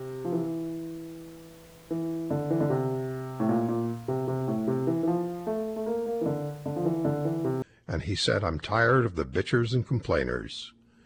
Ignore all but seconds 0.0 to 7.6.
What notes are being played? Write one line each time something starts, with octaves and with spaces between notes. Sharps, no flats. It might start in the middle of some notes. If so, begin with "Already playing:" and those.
Already playing: C3
F3
E3
E3
D3
E3
D3
C3
A2
A#2
A#2
C3
C3
A2
C3
E3
E3
F3
A3
A3
A#3
A#3
E3
D3
D3
F3
E3
D3
E3
C3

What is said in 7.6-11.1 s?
And he said, I'm tired of the bitchers and complainers.